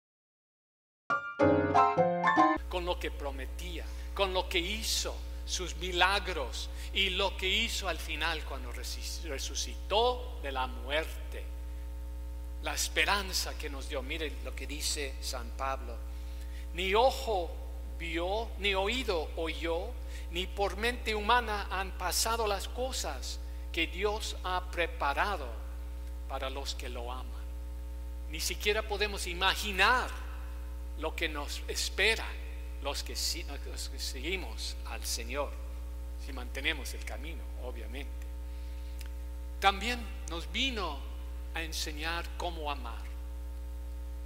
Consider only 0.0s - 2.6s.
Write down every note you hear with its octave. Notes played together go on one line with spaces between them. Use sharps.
D6 F6
F#1 D#3 C4 D4 G#4 C#5
G#4 F5 G5 A#5 C6 E6
F3 C5 F#5
A5 C6 C#6 A6
D#4 E4 F#5 G5 C6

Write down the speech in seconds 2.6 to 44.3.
con lo que prometía, con lo que hizo, sus milagros y lo que hizo al final cuando resucitó de la muerte. La esperanza que nos dio, miren lo que dice San Pablo, ni ojo vio, ni oído oyó, ni por mente humana han pasado las cosas que Dios ha preparado para los que lo aman. Ni siquiera podemos imaginar lo que nos espera los que, seguimos al Señor, si mantenemos el camino, obviamente. También nos vino a enseñar cómo amar.